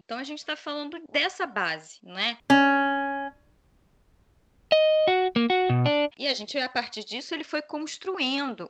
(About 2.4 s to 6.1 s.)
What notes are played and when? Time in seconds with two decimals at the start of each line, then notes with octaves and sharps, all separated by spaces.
2.50 C#4
4.72 D#5
5.07 F#4
5.36 A#3
5.50 F#4
5.70 B2
5.86 D4